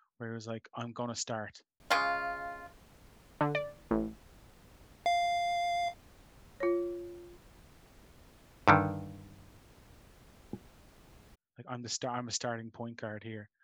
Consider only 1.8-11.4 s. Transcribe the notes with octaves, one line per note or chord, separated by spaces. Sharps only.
C#3 G#3 F4
D3
D5
A1
F5
F4 C#5
G2 D3 D#3